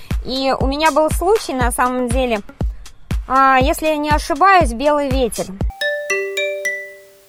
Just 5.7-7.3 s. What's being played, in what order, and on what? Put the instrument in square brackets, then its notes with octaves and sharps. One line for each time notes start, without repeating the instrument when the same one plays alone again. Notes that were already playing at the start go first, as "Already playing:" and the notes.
Already playing: [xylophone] G5
D5 A6
G4 B6
D5 D7
B6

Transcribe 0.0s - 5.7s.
И у меня был случай, на самом деле, а, если я не ошибаюсь, белый ветер.